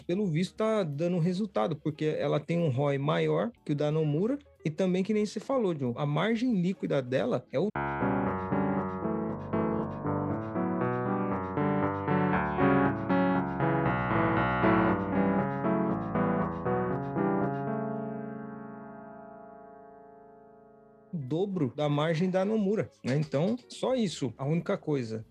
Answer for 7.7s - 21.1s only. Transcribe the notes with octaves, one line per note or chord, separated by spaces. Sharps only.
C#2
B2 G3 C#4
F#2
D3 G3 C#4
F#2
E3 A3
G1
F#2 E3 A3
G1
G2 D3
A2
F#3 B3 E4
B2
G3 D4 G4
F#2
D3 G3
G2
D3 F#3
D2
C#3 G3 C#4 F#4
A2
F#3 C#4
C#2
C#3 E3
B1
A2 E3
B1
A2 F#3 A3 E4
G2
E3 G3 C#4
C#3
F#3 A3 E4
A1
A2 E3 G3 B3
E2
B2 F#3 B3 F#4
C#3
E3 G3 D4 G4
C#3
A3